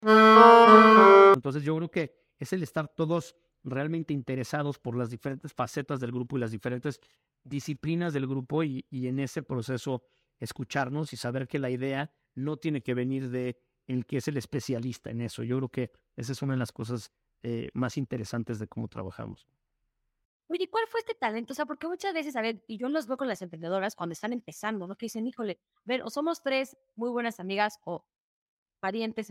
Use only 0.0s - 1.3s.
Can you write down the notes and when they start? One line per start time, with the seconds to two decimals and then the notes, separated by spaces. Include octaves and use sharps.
0.05 A3
0.36 A#3
0.66 A3
0.97 G3